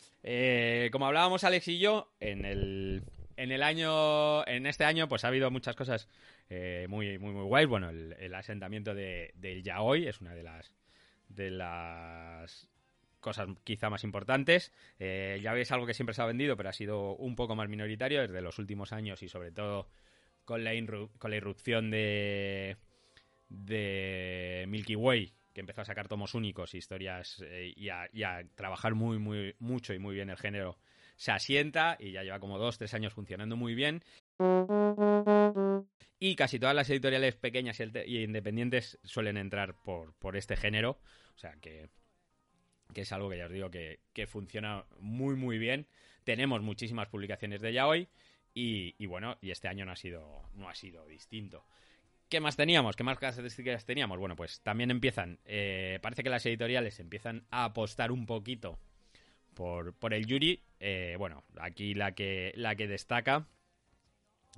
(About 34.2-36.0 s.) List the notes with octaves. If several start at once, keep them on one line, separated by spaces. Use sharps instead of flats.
F#3
G#3
G#3
G#3
G3